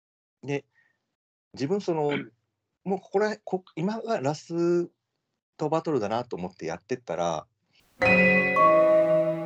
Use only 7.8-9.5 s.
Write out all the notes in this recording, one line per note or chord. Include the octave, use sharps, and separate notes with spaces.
C#3 F#3 C5 C#5 F#5 B6 D#7
E3 D#5 C#6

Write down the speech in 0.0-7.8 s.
で、自分その、もうここらこ今がラストバトルだなと思ってやってったら、